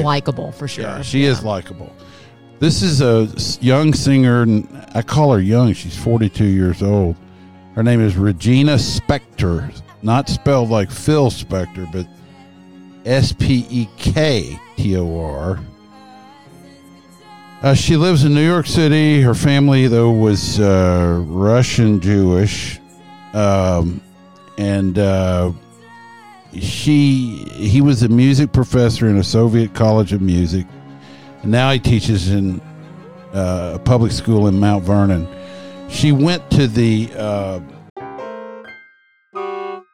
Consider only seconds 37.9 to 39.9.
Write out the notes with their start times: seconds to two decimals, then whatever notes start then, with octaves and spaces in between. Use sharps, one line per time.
37.97 C#2 G4
38.18 A3 A#4 C5
38.64 G6 C7
39.35 G3 F#4 D#6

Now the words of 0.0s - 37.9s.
likable for sure. Yeah, she is likable. This is a young singer, and I call her young. She's 42 years old. Her name is Regina Spektor, not spelled like Phil Spector, but S P E K T O R. Uh, she lives in New York City. Her family, though, was uh, Russian Jewish, um, and uh, she he was a music professor in a Soviet College of Music. And now he teaches in uh, a public school in Mount Vernon. She went to the uh,